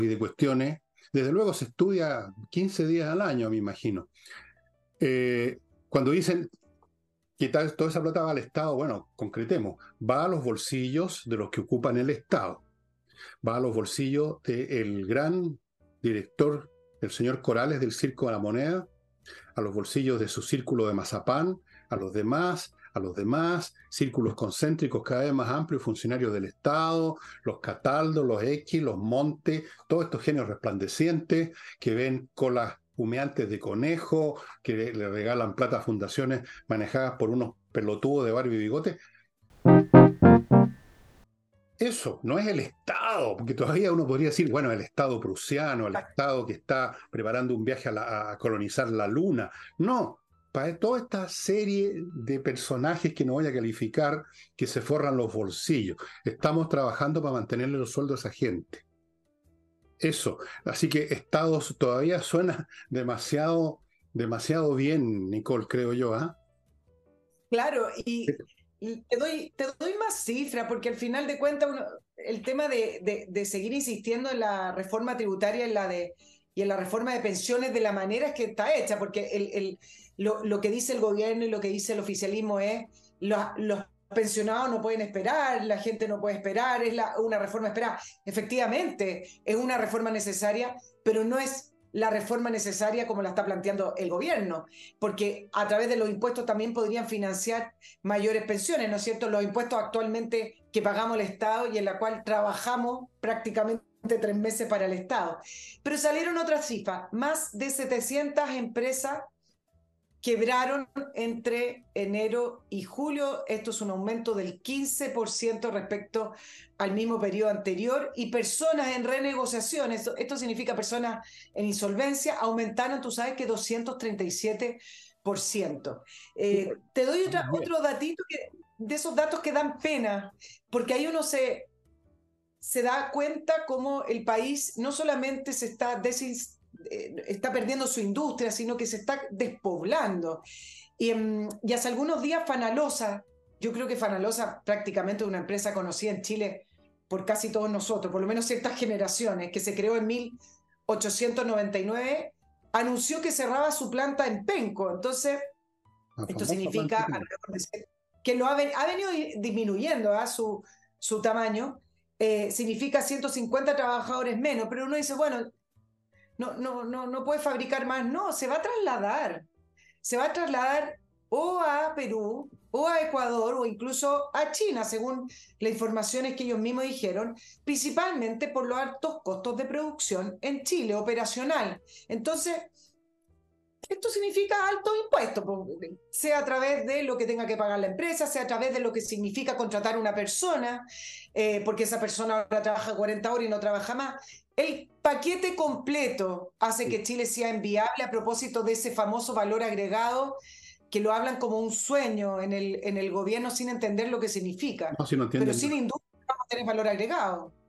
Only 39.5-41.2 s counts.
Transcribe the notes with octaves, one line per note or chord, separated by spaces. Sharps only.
C3 F3 D#4 G4
C3 F3 D#4 G4
F2 C3 G3 A#3 F4
C3 G3 A#3